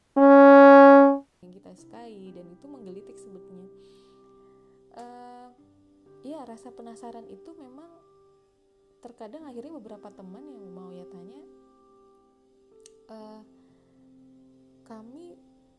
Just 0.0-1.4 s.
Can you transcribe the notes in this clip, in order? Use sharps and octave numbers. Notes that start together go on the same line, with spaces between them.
C#4